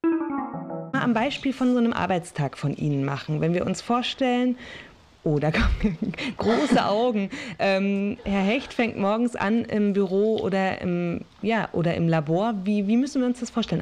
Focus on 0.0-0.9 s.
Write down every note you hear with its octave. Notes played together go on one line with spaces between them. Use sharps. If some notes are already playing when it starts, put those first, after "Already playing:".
E4
D#4
D4
C#4
A#3 C4
E3 F#3
E3 F#3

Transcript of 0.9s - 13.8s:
mal am Beispiel von so einem Arbeitstag von Ihnen machen. Wenn wir uns vorstellen, oder große Augen. Ähm, Herr Hecht fängt morgens an im Büro oder im, ja, oder im Labor. Wie, wie müssen wir uns das vorstellen?